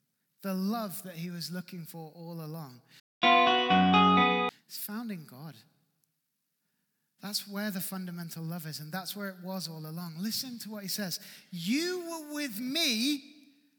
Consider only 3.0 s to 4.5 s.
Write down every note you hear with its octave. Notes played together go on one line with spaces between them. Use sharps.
B3 F4
F#4
F#2 F#4
G#4
B3